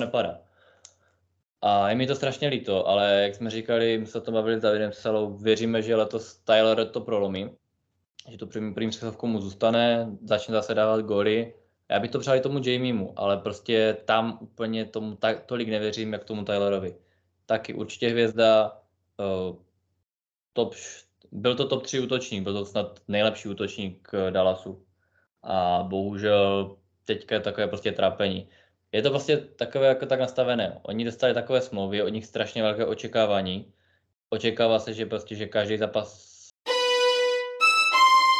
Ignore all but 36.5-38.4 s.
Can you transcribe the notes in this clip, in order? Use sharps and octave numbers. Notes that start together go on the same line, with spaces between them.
B4
E6
C6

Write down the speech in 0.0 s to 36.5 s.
nepadá. A je mi to strašně líto, ale jak jsme říkali, my se o tom bavili s Davidem Salou, věříme, že letos Tyler to prolomí, že to první, první přesilovku mu zůstane, začne zase dávat góly. Já bych to přál tomu Jamiemu, ale prostě tam úplně tomu tak, tolik nevěřím, jak tomu Tylerovi. Taky určitě hvězda, uh, top, byl to top 3 útočník, byl to snad nejlepší útočník eh, Dallasu. A bohužel teďka je takové prostě trápení. Je to prostě takové jako tak nastavené. Oni dostali takové smlouvy, od nich strašně velké očekávání. Očekává se, že prostě, že každý zápas